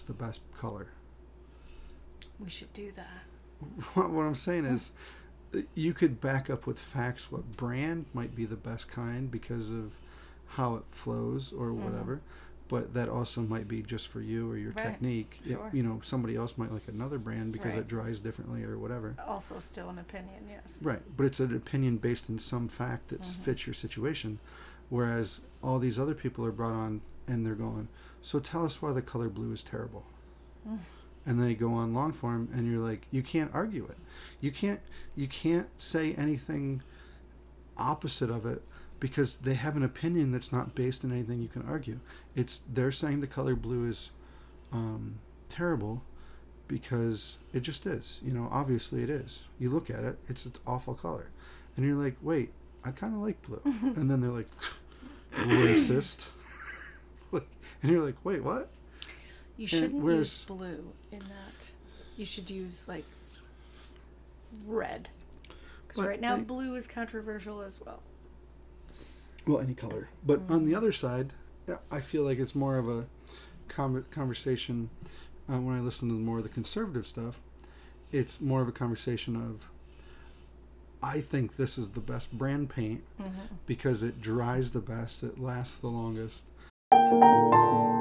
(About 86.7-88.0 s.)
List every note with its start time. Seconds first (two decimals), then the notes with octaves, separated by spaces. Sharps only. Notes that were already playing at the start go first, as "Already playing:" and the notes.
86.92 A#3 G5
87.12 A#3
87.22 G5 A#5
87.32 A#2
87.52 A#2 A5 C6
87.72 A#2